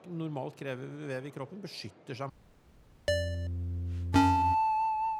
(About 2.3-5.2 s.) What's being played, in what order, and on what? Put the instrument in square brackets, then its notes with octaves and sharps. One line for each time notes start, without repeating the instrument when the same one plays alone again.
[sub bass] F2 [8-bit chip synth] D5
[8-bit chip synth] F#2 C#4 [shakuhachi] A5